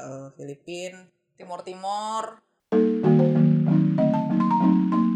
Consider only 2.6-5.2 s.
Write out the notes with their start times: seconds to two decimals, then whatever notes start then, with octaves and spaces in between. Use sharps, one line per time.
2.72 G3 A#3 D#4 A4
3.03 D#3 G3 A#3 F#4
3.19 C5
3.35 D#3 F#3 A#3
3.67 D#3 F#3 C4 D#4
3.98 D3 A3 C4 D#5
4.14 A5
4.30 F#3 A#3 D#4
4.40 C6
4.51 A#5
4.60 F#3 A3 C4 D#4
4.92 F#3 A#3 D#4 C6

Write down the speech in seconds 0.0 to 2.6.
eh, Filipin Timur Timur